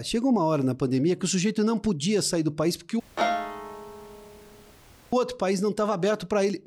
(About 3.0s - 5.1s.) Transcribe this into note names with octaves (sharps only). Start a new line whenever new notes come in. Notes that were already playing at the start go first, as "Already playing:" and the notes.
G#3 A3 D#4 F5